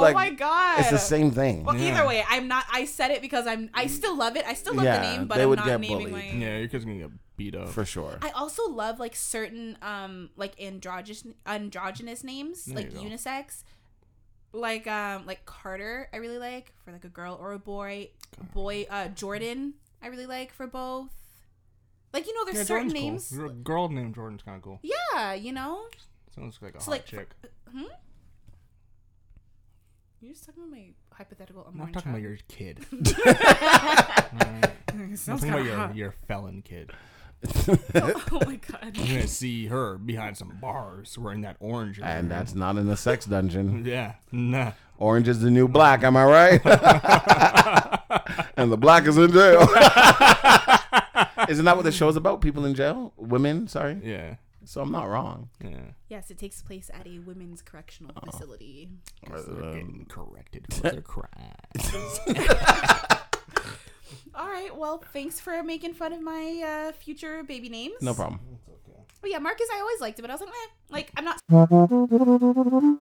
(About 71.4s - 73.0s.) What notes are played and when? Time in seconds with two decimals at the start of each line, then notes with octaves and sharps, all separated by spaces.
71.49 E3
71.70 F3
71.90 B3
72.10 A#3
72.19 C4
72.25 B3
72.40 B3
72.55 C4
72.64 B3
72.70 C4
72.81 D4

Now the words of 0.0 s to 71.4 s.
Oh like, my god. it's the same thing. Well, Yeah. either way, I'm not. I said it because I'm. I still love it. I still love Yeah, the name, but they I'm would not get naming bullied. my. Yeah, your kid's gonna get beat up. For sure. I also love like certain um like androgynous androgynous names There like you go. unisex. Like um like Carter, I really like for like a girl or a boy. Boy, uh Jordan, I really like for both. Like you know, there's Yeah, certain Jordan's names. Cool. Gr- Girl named Jordan's kind of cool. Yeah, you know. Sounds like a So hot like, chick. hmm. You're just talking about my hypothetical I'm unborn not talking about your kid. Sounds I'm talking about your, your felon kid. oh my god. You're gonna see her behind some bars wearing that orange. and that's not in the sex dungeon. yeah, nah. Orange is the new black, am I right? and the black is in jail. Isn't that what the show's about? People in jail? Women, sorry. Yeah, So I'm not wrong. yeah. Yes, it takes place at a women's correctional Oh. facility. They're Um, getting corrected for their crimes. All right. Well, thanks for making fun of my uh, future baby names. No problem. But yeah, Marcus, I always liked it, but I was like, eh, like I'm not